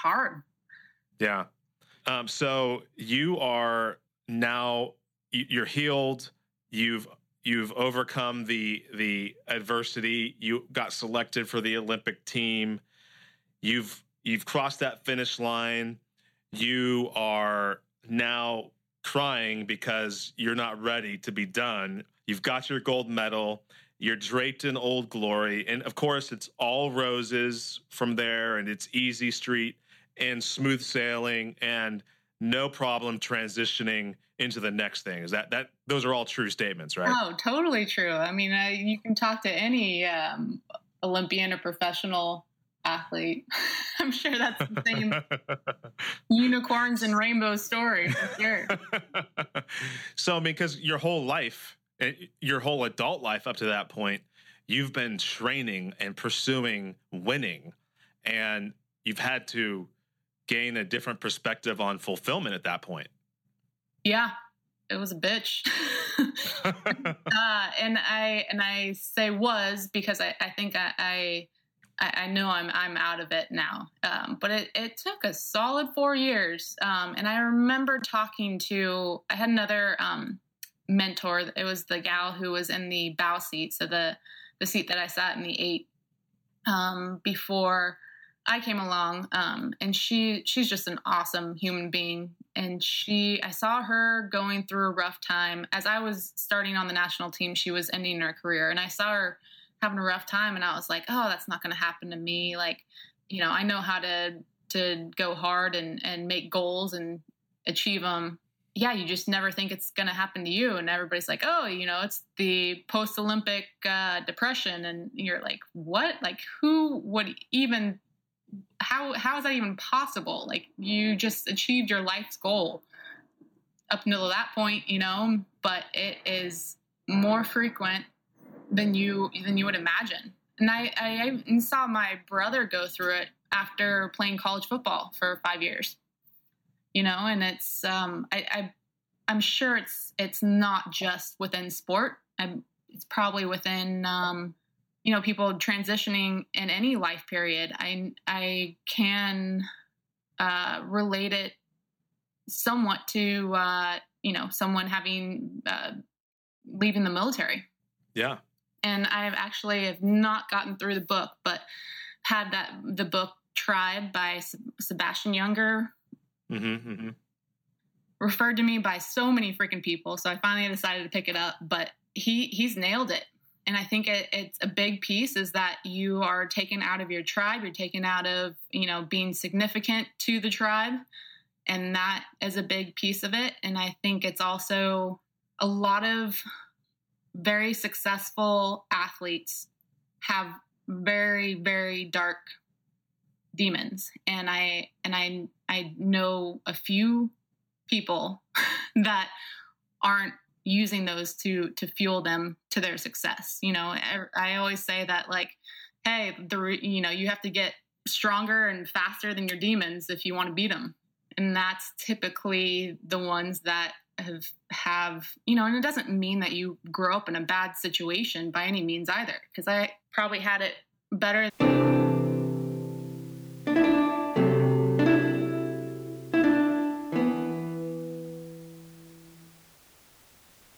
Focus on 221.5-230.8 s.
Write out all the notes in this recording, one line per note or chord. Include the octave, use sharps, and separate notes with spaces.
C3 E3 A3 C4 D4
D4
E4
D4
C3 F#3 A3
D4
E4
E4
D4
E3 B3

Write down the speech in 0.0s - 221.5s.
hard. Yeah. Um, so you are now you're healed. You've you've overcome the the adversity you got selected for the olympic team. You've you've crossed that finish line. You are now crying because you're not ready to be done. You've got your gold medal. You're draped in old glory. And of course it's all roses from there and it's easy street and smooth sailing. And no problem transitioning into the next thing. Is that that those are all true statements, right? Oh, totally true. I mean, uh, you can talk to any um, Olympian or professional athlete. I'm sure that's the same unicorns and rainbow story for sure. so, I mean, because your whole life, eh, your whole adult life up to that point, you've been training and pursuing winning, and you've had to gain a different perspective on fulfillment at that point. Yeah, it was a bitch. uh, and I and I say was because I, I think I, I I know I'm I'm out of it now. Um, but it, it took a solid four years. Um, and I remember talking to I had another um, mentor. It was the gal who was in the bow seat, so the the seat that I sat in the eight um, before I came along, um, and she she's just an awesome human being. And she, I saw her going through a rough time as I was starting on the national team. She was ending her career, and I saw her having a rough time, and I was like, "Oh, that's not going to happen to me." Like, you know, I know how to to go hard and and make goals and achieve them. Yeah, you just never think it's going to happen to you, and everybody's like, "Oh, you know, it's the post Olympic uh, depression," and you're like, "What? Like, who would even how how is that even possible? Like you just achieved your life's goal up until that point, you know, but it is more frequent than you than you would imagine. And I, I saw my brother go through it after playing college football for five years. You know, and it's um, I, I I'm sure it's it's not just within sport. I'm, it's probably within um, you know people transitioning in any life period i i can uh, relate it somewhat to uh, you know someone having uh, leaving the military. Yeah. And i have actually have not gotten through the book but had that the book tribe by Sebastian Junger. Mm-hmm, mm-hmm. referred to me by so many freaking people so i finally decided to pick it up but he he's nailed it and I think it, it's a big piece is that you are taken out of your tribe, you're taken out of, you know, being significant to the tribe. And that is a big piece of it. And I think it's also a lot of very successful athletes have very, very dark demons. And I, and I, I know a few people that aren't using those to to fuel them to their success you know? I, always say that like hey the you know you have to get stronger and faster than your demons if you want to beat them and that's typically the ones that have have you know and it doesn't mean that you grow up in a bad situation by any means either because i probably had it better